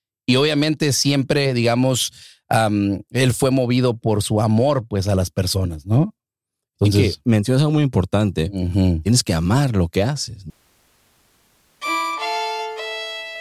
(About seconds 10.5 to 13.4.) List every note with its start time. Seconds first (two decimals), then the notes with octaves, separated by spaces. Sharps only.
11.81 E4 D6
12.18 A4 F5
12.76 E5